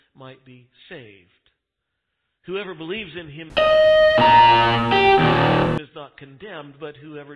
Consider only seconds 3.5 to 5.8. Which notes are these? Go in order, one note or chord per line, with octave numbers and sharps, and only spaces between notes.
D#5
A#2 A#5
G4
D#2 A#2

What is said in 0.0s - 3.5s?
might be saved." Whoever believes in him